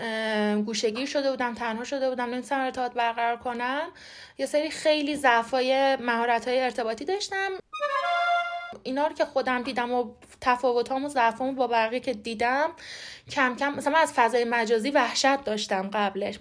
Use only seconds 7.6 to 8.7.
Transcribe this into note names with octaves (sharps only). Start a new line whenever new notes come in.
D#6
D5
C#5
C6
F5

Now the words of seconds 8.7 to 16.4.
اینا رو که خودم دیدم و تفاوتام و ضعفامو با بقیه که دیدم کم کم مثلا از فضای مجازی وحشت داشتم قبلش.